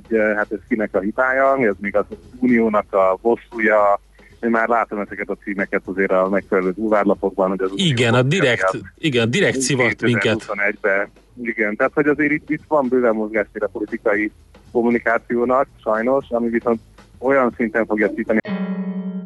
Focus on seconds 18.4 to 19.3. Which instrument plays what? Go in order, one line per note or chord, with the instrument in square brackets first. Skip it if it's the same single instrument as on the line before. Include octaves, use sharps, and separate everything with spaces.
[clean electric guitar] F#3 G3 A3 G#4 A4 D#5